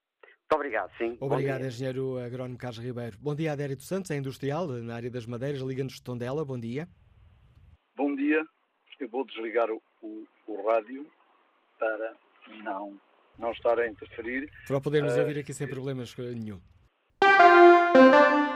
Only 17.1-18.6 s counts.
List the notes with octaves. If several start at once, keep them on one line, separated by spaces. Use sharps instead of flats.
G4
F4
C4
D4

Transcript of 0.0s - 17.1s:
Muito obrigado, sim. Obrigado, engenheiro agrónomo Carlos Ribeiro. Bom dia, Adérito Santos, é industrial, na área das madeiras, Liga-nos de Tondela. Bom dia. Bom dia. Eu vou desligar o, o, o rádio para não, não estar a interferir. Para podermos uh, ouvir aqui sem problemas nenhum.